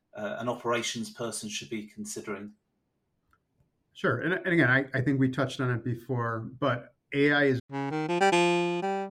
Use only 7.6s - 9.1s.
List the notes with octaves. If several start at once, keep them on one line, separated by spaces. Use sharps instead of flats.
C#3
D#3
F3
G3
F3
G3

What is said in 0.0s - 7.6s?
uh, an operations person should be considering? Sure, and, and again, I, I think we touched on it before, but AI is